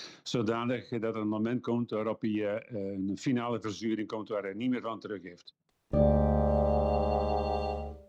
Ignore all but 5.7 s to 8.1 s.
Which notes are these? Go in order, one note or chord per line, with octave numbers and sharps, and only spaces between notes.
D2 G#2 G4 D5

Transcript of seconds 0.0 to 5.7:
zodanig dat er een moment komt waarop hij uh, een finale verzuring komt waar hij niet meer van terug heeft.